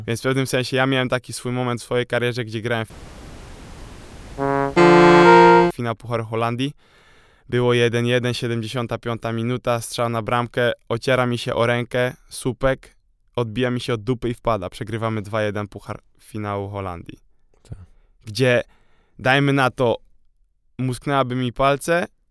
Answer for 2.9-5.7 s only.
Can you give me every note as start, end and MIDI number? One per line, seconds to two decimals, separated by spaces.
4.38 4.68 49
4.77 5.24 50
4.77 5.68 53
5.25 5.60 70